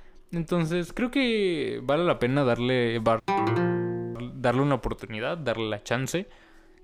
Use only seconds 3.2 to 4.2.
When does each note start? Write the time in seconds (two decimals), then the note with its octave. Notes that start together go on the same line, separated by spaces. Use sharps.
3.28 G3
3.37 A2
3.47 A#2
3.56 F3